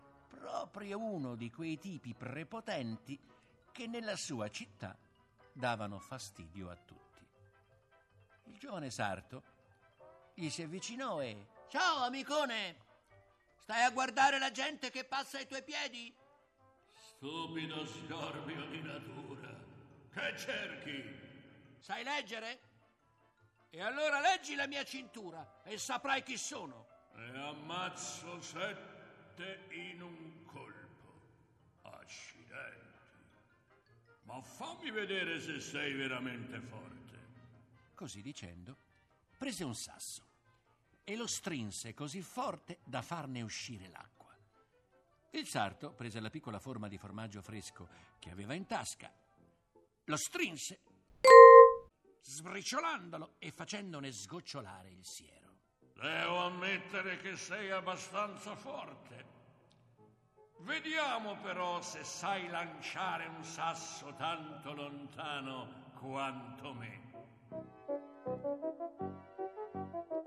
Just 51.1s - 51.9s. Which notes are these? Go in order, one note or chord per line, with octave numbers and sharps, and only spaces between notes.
A#4 C5 C6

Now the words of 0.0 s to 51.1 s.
proprio uno di quei tipi prepotenti che nella sua città davano fastidio a tutti. Il giovane sarto gli si avvicinò e... Ciao, amicone! Stai a guardare la gente che passa ai tuoi piedi? Stupido scorbio di natura. Che cerchi? Sai leggere? E allora leggi la mia cintura e saprai chi sono. Ne ammazzo sette in un colpo. Accidenti. Ma fammi vedere se sei veramente forte. Così dicendo, prese un sasso e lo strinse così forte da farne uscire l'acqua. Il sarto prese la piccola forma di formaggio fresco che aveva in tasca, lo strinse,